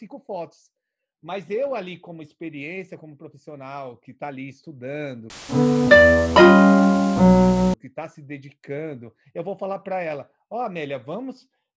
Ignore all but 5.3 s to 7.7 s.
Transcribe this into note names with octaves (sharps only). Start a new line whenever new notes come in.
D3 B3
E2 D5
G3 C#4 F4 D#5 B5
B1 F#3